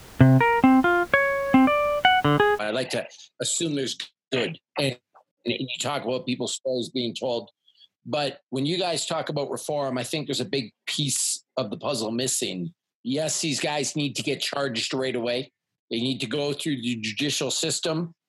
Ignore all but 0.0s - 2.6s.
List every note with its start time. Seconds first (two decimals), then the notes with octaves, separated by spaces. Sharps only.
0.21 C3
0.41 A#4
0.64 C4
0.84 F4
1.14 C#5
1.54 C4
1.67 D5
2.05 F#5
2.25 D3
2.40 G#4